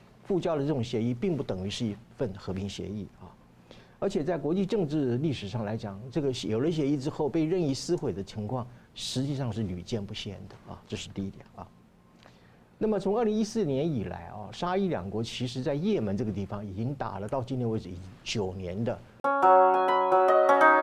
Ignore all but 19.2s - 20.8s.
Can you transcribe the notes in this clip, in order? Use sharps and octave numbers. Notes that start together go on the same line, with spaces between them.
C#4
F#3
G#5
B5
F#3
D#5
C#4
D#4